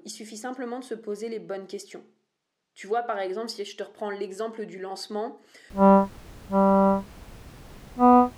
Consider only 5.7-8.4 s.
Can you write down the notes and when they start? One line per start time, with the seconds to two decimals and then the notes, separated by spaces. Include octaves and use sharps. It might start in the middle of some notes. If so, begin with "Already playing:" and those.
5.76 G3
6.51 G3
7.99 B3